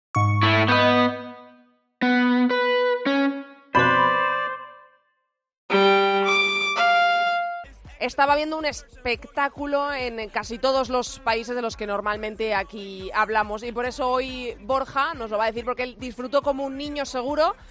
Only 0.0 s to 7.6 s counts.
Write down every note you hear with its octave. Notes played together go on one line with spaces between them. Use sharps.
G#2 C#6
A3 E4
B3 B4 D#5 G6
B3
B4
C#4
F2 B2 B4 C5 D5 B5
G3 G5
D6
F5